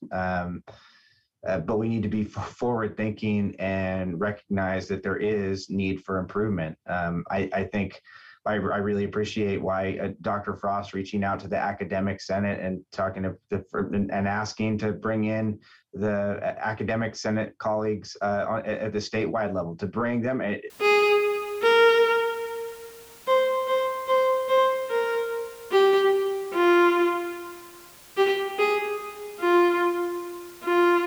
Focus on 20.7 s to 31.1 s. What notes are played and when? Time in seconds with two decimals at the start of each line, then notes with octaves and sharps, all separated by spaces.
20.81 G#4
21.63 A#4
23.27 C5
23.67 C5
24.08 C5
24.48 C5
24.90 A#4
25.72 G4
26.54 F4
28.17 G4
28.58 G#4
29.40 F4
30.63 F4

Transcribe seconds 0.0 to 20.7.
Um, uh, but we need to be forward thinking and recognize that there is need for improvement. Um, I, I think I, I really appreciate why uh, Dr. Frost reaching out to the academic senate and talking to the, and asking to bring in the uh, academic senate colleagues uh, at the statewide level to bring them uh,